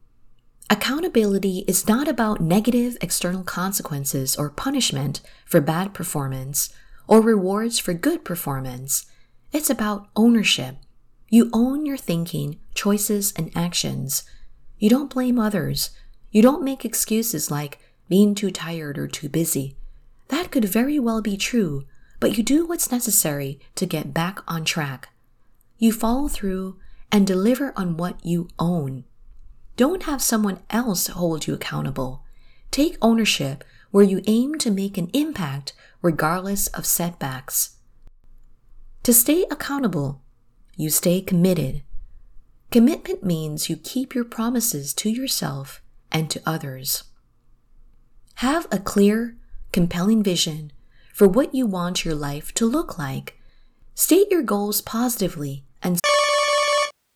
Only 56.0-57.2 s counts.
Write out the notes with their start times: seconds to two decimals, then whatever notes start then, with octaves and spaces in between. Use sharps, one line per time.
56.04 D5 C#6